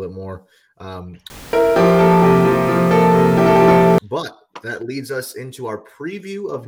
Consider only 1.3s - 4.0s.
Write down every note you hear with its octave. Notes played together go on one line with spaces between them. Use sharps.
E4 A#4
F3 G4
A#3 A4
C3 G4
F3
F3
A#3 A4
C3
E4 G4
A4
G4
F3
A4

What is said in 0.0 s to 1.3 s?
bit more. Um,